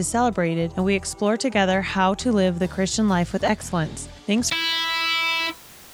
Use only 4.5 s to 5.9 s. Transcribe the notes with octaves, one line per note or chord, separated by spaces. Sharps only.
E4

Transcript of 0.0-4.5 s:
is celebrated and we explore together how to live the Christian life with excellence. Thanks